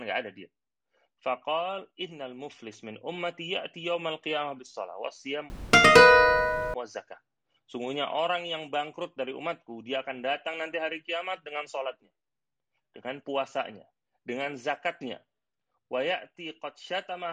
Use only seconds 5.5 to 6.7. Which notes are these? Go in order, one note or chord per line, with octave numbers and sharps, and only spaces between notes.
F5
D#5
B4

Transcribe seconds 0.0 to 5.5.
nggak ada dia. Faqal innal muflis min ummati ya'ti yaumal qiyamah bis shalah wasiyam